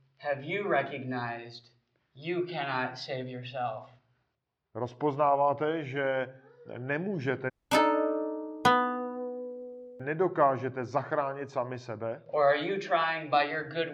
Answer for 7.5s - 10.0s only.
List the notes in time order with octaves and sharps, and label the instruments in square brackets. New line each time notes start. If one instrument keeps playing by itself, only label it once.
[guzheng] D4 D#4 A4
[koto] B3